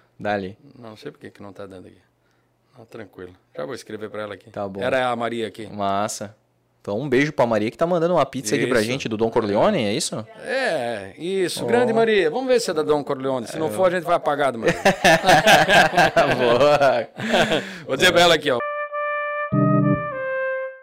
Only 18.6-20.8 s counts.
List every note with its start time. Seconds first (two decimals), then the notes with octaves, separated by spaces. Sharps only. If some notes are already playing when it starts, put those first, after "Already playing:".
Already playing: D5
18.92 D5
19.52 C3 D#3 G3 D4 D#5
19.82 D5
20.12 C5